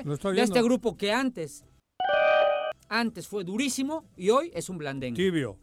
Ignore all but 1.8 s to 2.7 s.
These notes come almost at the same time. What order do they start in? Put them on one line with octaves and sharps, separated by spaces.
F#5 G5 D5 D#5